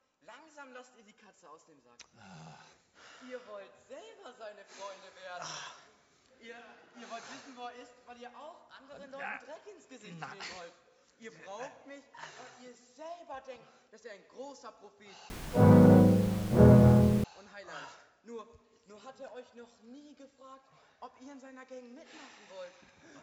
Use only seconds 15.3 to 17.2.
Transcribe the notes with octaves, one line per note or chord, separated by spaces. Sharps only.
G#2 D#3 F#3 B3
F1 E2 B2 G#3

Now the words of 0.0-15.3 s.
langsam lasst ihr die Katze aus dem Sack. Ihr wollt selber seine Freunde werden. Ihr, ihr wollt wissen, wo er ist, weil ihr auch anderen Leuten Dreck ins Gesicht Na. spielen wollt. Ihr braucht mich, weil ihr selber denkt, dass er ein großer Prophet